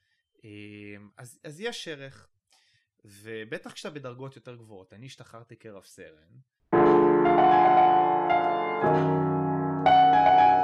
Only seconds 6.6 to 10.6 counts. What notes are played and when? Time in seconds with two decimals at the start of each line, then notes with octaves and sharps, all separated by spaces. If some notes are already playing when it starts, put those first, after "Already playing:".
6.72 D2 D3 F3 G#4
7.25 F5
7.38 F#5
7.51 G#5
7.65 F#5
7.77 F#5
8.30 F5
8.81 F#2 D#3 F#3 G#5
9.86 F#5
10.13 G#5
10.26 F#5
10.38 G#5